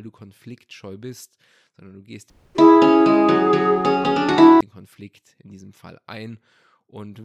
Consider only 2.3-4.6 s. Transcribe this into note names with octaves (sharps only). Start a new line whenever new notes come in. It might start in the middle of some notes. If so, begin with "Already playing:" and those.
F#4
E4 G#4
C#4
G#3
F#3
F#3
C#4
C#4
D4
F#4
E4